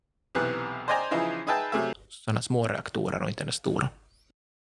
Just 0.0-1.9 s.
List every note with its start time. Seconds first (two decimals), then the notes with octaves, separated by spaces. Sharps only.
0.35 B1 C3 E3 B3 F#6
0.88 C5 D5 D#5 G5 G#5 A#5
1.11 C#3 E3 F3 D#4 E4
1.47 D#4 G#4 B4 E5 G5 A5
1.72 C3 F#3 A3 G#4 E5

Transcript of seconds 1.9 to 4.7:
sådana små reaktorer och inte den stora.